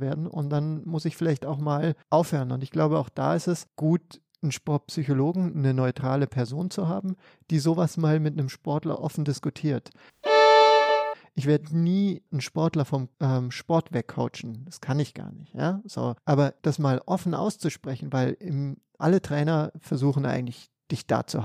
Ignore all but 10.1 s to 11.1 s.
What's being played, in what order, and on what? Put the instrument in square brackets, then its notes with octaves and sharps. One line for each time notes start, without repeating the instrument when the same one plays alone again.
[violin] A4 D5